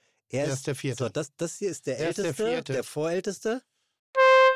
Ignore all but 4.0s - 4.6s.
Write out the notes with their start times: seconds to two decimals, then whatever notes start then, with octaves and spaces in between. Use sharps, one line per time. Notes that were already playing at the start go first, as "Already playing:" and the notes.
4.18 C5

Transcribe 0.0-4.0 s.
Er, Er ist der Vierte. So, das, das hier ist der Er ist der Älteste, Vierte. der Vorälteste,